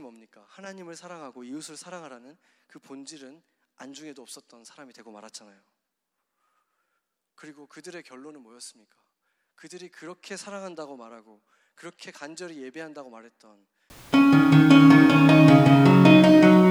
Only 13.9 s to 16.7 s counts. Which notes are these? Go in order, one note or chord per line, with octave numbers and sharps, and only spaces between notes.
C#4
D#3
D#3
C#4
D#3
C#4
D#4
C#3
C#3
F#3
D#4
D#4
F#3